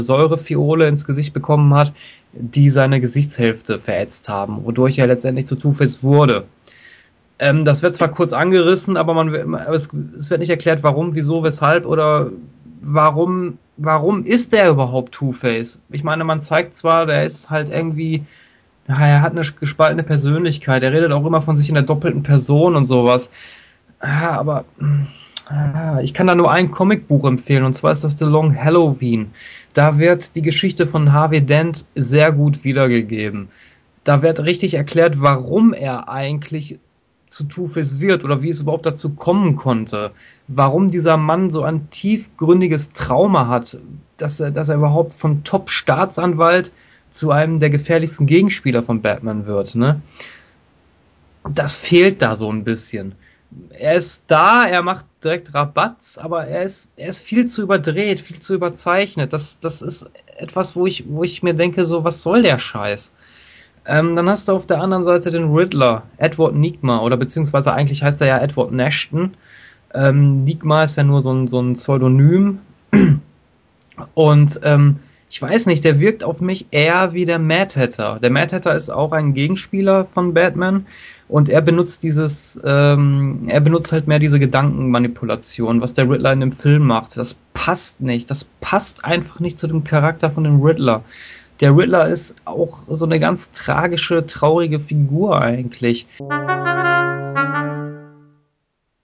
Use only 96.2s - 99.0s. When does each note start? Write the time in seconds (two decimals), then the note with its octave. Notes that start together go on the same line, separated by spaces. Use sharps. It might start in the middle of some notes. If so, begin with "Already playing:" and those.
Already playing: C#3
96.30 D4
96.48 F#4
96.65 F4
96.76 F#4
96.83 F4
97.36 D3 C#4
97.54 D4